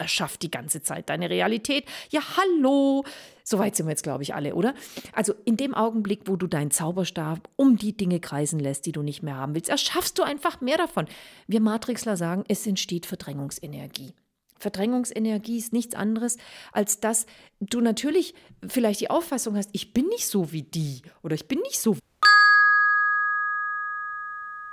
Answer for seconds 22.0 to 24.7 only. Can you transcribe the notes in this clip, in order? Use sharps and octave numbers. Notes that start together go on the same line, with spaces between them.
D#6 G#6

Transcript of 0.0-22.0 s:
erschafft die ganze Zeit deine Realität. Ja, hallo. Soweit sind wir jetzt, glaube ich, alle, oder? Also in dem Augenblick, wo du deinen Zauberstab um die Dinge kreisen lässt, die du nicht mehr haben willst, erschaffst du einfach mehr davon. Wir Matrixler sagen, es entsteht Verdrängungsenergie. Verdrängungsenergie ist nichts anderes, als dass du natürlich vielleicht die Auffassung hast, ich bin nicht so wie die oder ich bin nicht so